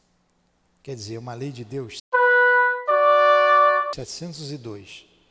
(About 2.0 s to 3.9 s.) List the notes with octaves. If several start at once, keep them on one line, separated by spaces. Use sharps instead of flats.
B4
F#4 D5